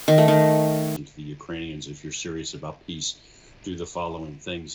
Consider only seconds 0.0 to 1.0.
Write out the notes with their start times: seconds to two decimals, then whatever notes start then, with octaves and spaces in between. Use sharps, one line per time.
0.08 D#3
0.18 A3
0.28 D#3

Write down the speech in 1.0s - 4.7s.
and to the Ukrainians, if you're serious about peace, do the following things.